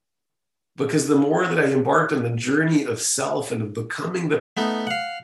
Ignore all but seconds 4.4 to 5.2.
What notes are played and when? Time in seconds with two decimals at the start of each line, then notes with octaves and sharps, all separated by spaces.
4.57 A3 B3 D#4
4.87 F5 F#5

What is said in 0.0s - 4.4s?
Because the more that I embarked on the journey of self and of becoming the